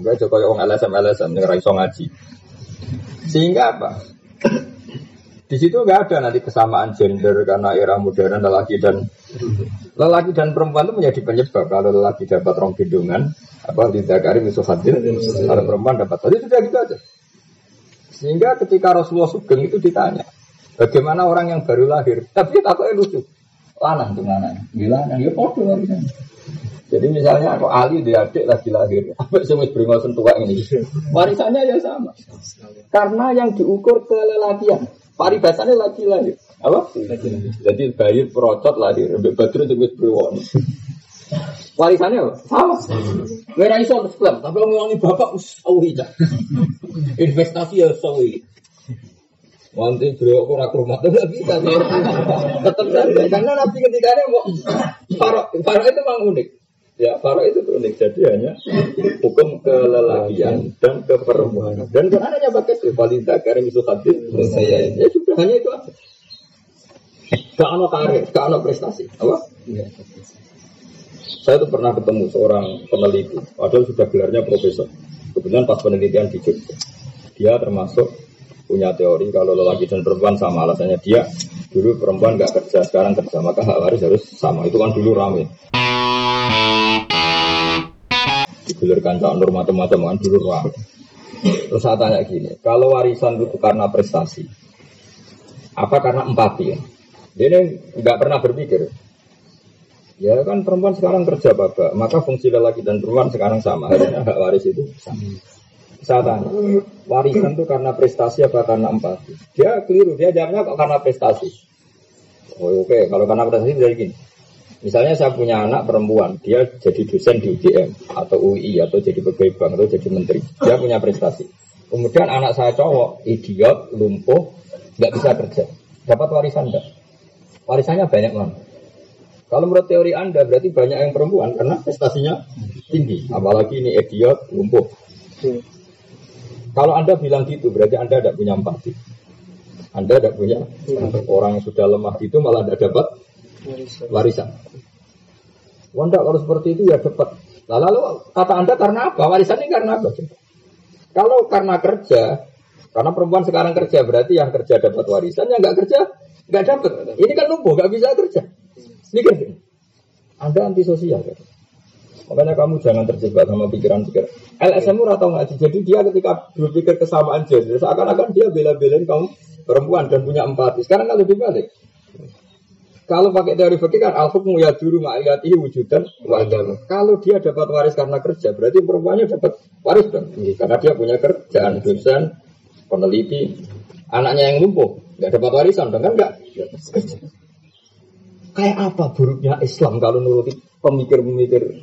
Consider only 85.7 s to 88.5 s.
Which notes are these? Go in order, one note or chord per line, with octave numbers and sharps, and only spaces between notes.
B2
A2 E4
E3 G#4
B3
C#3 G#5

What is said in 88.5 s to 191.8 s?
Digulirkan calon norma macam-macam kan dulu rame. Terus saya tanya gini kalau warisan itu karena prestasi apa karena empati? Ya dia ini nggak pernah berpikir ya kan perempuan sekarang kerja bapak maka fungsi lelaki dan perempuan sekarang sama. Harusnya hak waris itu sama saya tanya, warisan itu karena prestasi apa karena empati? Dia keliru, dia jawabnya kok karena prestasi. Oh, Oke, okay. kalau karena prestasi jadi gini. Misalnya saya punya anak perempuan, dia jadi dosen di UGM atau UI atau jadi pegawai bank atau jadi menteri. Dia punya prestasi. Kemudian anak saya cowok, idiot, lumpuh, nggak bisa kerja. Dapat warisan enggak? Warisannya banyak mana? Kalau menurut teori Anda berarti banyak yang perempuan karena prestasinya tinggi. Apalagi ini idiot, lumpuh. Kalau Anda bilang gitu, berarti Anda tidak punya empati. Anda tidak punya orang yang sudah lemah itu malah tidak dapat warisan. Wanda kalau seperti itu ya dapat. Lalu kata Anda karena apa? Warisan ini karena apa? Kalau karena kerja, karena perempuan sekarang kerja berarti yang kerja dapat warisan, yang nggak kerja nggak dapat. Ini kan lumpuh, nggak bisa kerja. Ini kan Anda antisosial. Kan? Makanya kamu jangan terjebak sama pikiran-pikiran. LSM atau ngaji. Jadi dia ketika berpikir kesamaan gender, seakan-akan dia bela-belain kaum perempuan dan punya empati. Sekarang kan lebih balik. Kalau pakai teori fikih kan al hukmu ya dulu ma'iyatihi wujudan wajar. Kalau dia dapat waris karena kerja, berarti perempuannya dapat waris dong. Karena dia punya kerjaan, dosen, peneliti. Anaknya yang lumpuh, nggak dapat warisan dong kan enggak? Kayak apa buruknya Islam kalau nuruti pemikir-pemikir